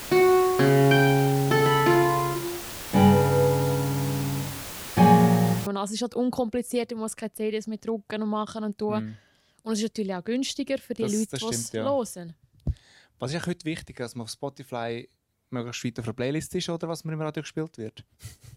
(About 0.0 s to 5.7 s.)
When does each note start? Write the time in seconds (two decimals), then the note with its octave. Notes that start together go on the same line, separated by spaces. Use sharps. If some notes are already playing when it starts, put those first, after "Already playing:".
0.11 F#4
0.59 C#3
0.91 G5
1.51 A4
1.66 B5
1.86 F4
2.93 G2 C#3 B4 G5
4.97 A#2 F3 F#3 G#4 C#5 G#5